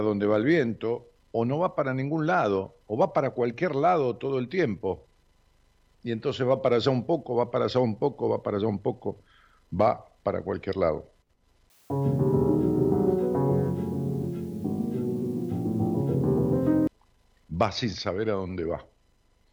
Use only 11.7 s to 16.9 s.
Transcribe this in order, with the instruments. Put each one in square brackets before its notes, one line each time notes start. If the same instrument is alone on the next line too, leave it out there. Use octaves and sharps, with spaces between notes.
[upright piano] C#3
E1
D#2
E1
D#3
F#3
C3
C2
F#3
B3
C#3
F#2
F3
A3
C#3
F2
F3
A3
G#2
G#1
A#3
B2
F#3
B2
F3
A#1
A2
A#1
C#3
F1
D#2
F1
C4
D#4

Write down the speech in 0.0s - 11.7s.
donde va el viento, o no va para ningún lado, o va para cualquier lado todo el tiempo, y entonces va para allá un poco, va para allá un poco, va para allá un poco, va para cualquier lado.